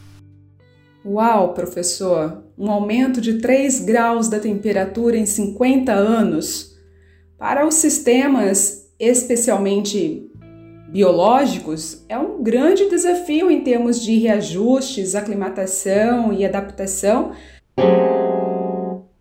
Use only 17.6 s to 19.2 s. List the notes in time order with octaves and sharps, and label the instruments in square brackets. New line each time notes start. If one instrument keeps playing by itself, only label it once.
[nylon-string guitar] F#3 G#3 A3 C4 C#4 G4